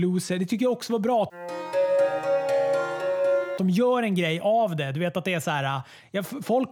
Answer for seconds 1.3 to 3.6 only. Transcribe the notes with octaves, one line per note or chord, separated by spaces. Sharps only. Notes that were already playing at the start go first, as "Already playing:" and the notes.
Already playing: F3
D#4
F#3
D#3
C#4
D#3
F4
F#3
F4